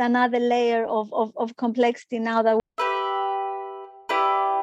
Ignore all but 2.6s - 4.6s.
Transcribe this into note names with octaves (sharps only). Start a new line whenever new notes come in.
G4 B4 E5
E4 G4 B4 D5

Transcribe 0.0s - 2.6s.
another layer of, of, of complexity now that